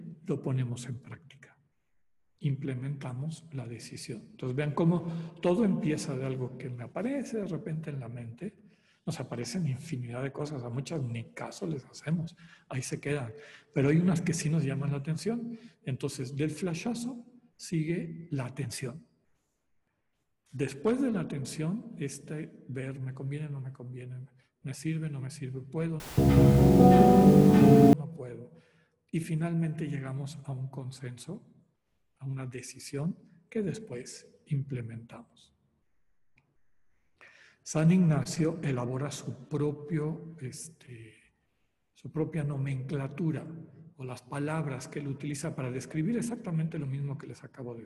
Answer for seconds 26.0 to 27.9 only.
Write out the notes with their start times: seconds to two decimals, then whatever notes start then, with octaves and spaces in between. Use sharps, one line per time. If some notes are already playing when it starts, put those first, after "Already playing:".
26.17 C#2
26.37 C#2
26.58 F#3
26.79 B3
27.00 G3
27.21 D3
27.41 A3
27.61 C#3